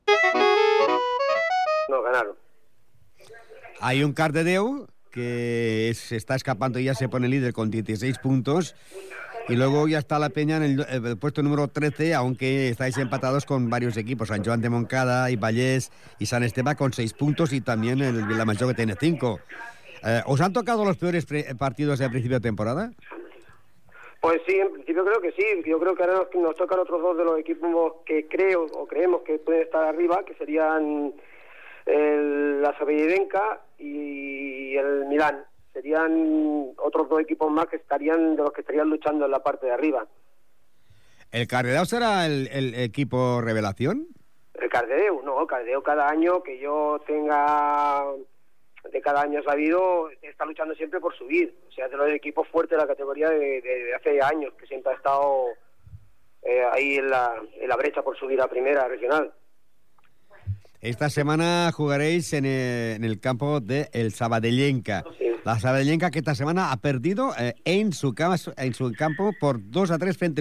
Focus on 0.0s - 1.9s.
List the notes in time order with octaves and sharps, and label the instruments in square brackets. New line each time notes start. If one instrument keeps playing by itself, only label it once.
[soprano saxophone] G#4
[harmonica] E5
[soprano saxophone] F#4
[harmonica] B3 D#4 F#4
[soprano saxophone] G#4
[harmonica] A4
C#5
D#4 F#4 B4
C#5
D#5
E5
F#5
D#5